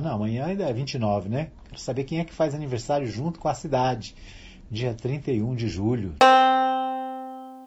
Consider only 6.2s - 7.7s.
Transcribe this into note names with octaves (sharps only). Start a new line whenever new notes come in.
C4